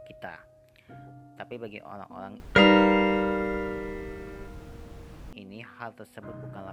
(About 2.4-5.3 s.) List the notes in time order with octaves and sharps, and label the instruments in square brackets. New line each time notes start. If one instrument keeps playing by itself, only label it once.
[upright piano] G3 [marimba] D#4 B4 [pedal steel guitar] A#4 F5 A#5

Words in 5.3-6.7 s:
ini hal tersebut bukanlah